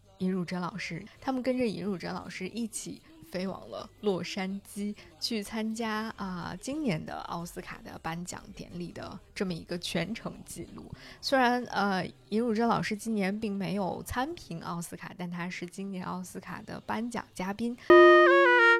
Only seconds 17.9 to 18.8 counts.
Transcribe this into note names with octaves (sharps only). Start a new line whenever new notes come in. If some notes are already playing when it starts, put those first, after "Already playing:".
Already playing: F4 D#5
C5
C#5
B4
A#4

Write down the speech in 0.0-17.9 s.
尹汝贞老师，他们跟着尹汝贞老师一起。飞往了洛杉矶去参加啊今年的奥斯卡的颁奖典礼的这么一个全程记录。虽然呃尹汝贞老师今年并没有参评奥斯卡，但他是今年奥斯卡的颁奖嘉宾，